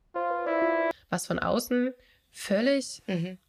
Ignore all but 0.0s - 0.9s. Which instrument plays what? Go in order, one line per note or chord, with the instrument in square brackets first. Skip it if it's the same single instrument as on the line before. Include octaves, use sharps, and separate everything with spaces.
[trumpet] F4 [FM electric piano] C5
[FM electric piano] B4
[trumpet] E4 [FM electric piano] D5
[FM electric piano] F4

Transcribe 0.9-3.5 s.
was von außen völlig mhm.